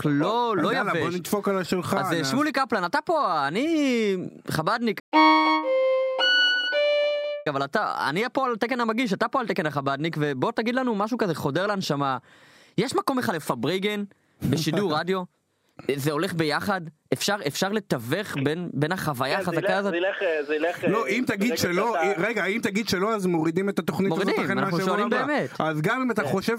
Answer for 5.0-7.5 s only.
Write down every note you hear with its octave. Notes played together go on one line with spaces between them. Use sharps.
D#4 C#6
C5
F#6
D5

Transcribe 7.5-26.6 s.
אבל אתה אני פה על תקן המגיש אתה פה על תקן החבדניק ובוא תגיד לנו משהו כזה חודר לנשמה. יש מקום אחד לפבריגן בשידור רדיו זה הולך ביחד אפשר אפשר לתווך בין בין החוויה כן, זה החזקה הזאת. זה ילך, זה ילך... לא, אה, אם תגיד ברגע שלא, רגע, אם תגיד שלא אז מורידים את התוכנית הזאת מורידים, אנחנו שואלים. באמת. אז גם אם אתה חושב